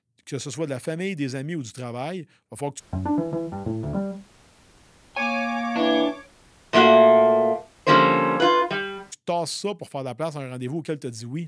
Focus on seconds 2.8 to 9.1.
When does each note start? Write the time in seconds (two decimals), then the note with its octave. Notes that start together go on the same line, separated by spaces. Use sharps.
2.93 F#2
3.05 D4
3.18 E3
3.33 E3
3.52 G2
3.66 A2
3.83 D2
3.94 G3
5.16 A#3 C#5 G#5 D6
5.76 E3 D4
6.73 A#2 A3 A#3 F#4
7.87 D3 F3 G3 A#3 C#4 C5
8.40 F4 B4
8.71 G3